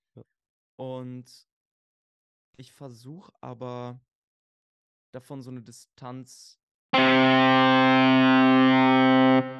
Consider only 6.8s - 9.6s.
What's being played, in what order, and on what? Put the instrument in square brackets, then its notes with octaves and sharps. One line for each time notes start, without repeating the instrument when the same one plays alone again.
[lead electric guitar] C3 C4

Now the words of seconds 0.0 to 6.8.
Ja. Und ich versuche aber davon so eine Distanz